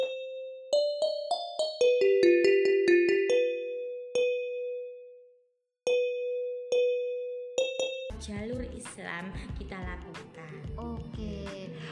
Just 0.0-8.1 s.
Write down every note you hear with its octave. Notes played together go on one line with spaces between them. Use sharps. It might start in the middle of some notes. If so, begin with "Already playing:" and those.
Already playing: C5
D5
D#5
F5
D#5
B4
G4
F4
G4
G4
F4
G4
B4
B4
B4
B4
C5
C5